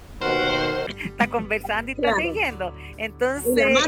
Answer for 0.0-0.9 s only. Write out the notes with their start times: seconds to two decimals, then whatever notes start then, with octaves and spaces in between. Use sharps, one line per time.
0.21 D#2 B2 D#3 F#4 A#4 C5 F#5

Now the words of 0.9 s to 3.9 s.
está conversando y está tejiendo. Entonces.